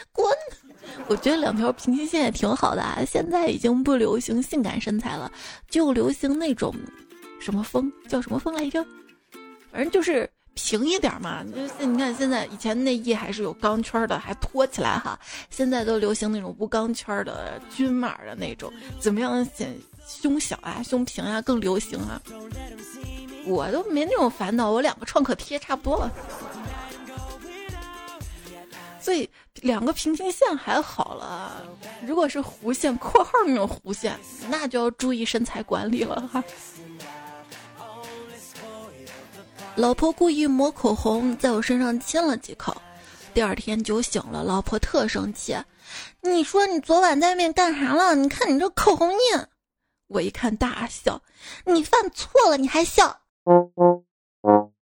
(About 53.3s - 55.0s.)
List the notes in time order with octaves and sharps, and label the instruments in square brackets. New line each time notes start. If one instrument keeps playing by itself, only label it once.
[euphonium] F3
F3
G#2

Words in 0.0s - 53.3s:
滚！我觉得两条平行线也挺好的啊。现在已经不流行性感身材了，就流行那种什么风，叫什么风来着？反正就是平一点嘛。就是你看现在，以前内衣还是有钢圈的，还托起来哈。现在都流行那种无钢圈的均码的那种，怎么样显胸小啊、胸平啊更流行啊？我都没那种烦恼，我两个创可贴差不多了。所以两个平行线还好了，如果是弧线（括号那种弧线），那就要注意身材管理了哈。老婆故意抹口红，在我身上亲了几口，第二天酒醒了，老婆特生气。你说你昨晚在外面干啥了？你看你这口红印。我一看大笑，你犯错了你还笑？